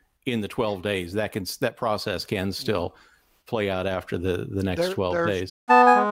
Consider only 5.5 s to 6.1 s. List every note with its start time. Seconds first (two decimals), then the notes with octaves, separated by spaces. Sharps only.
5.69 B3 A5
5.87 G#5
5.95 G#3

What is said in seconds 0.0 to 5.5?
in the 12 days. That can that process can still play out after the, the next there, 12 days.